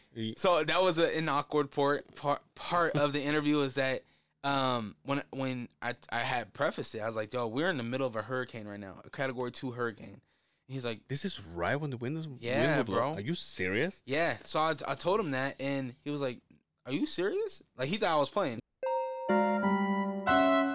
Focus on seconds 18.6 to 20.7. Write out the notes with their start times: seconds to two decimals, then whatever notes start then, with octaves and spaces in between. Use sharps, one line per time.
18.83 C5 A#5
19.29 G#3 F#4 D5 F5 A#5
19.63 G3 B5
20.27 C#4 E5 F#5 C6 F#6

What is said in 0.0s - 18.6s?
So that was a, an awkward part part part of the interview is that um when when I I had prefaced it, I was like, yo, we're in the middle of a hurricane right now, a category two hurricane. He's like, This is right when the wind is Yeah, wind will blow. bro. Are you serious? yeah. So I, I told him that, and he was like, "Are you serious?" Like he thought I was playing.